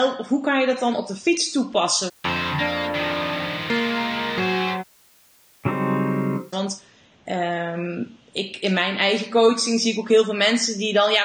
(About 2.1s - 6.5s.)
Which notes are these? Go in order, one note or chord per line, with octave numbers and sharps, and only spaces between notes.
F2 D3 C5
A#3 D4
D#3 F3
G#3 A#3 F4
A#5
F#3 F#4 G#4 C5
C#3 F#3 G3 C4 D#4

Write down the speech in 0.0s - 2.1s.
hoe kan je dat dan op de fiets toepassen?